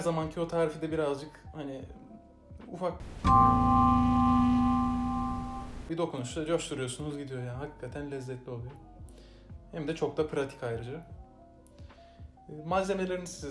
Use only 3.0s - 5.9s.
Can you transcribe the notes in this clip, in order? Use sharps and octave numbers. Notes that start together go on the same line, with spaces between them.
A1 F2 B3 G5 C6 D6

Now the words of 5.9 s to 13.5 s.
bir dokunuşla coşturuyorsunuz gidiyor yani. Hakikaten lezzetli oluyor. Hem de çok da pratik ayrıca. Malzemelerini size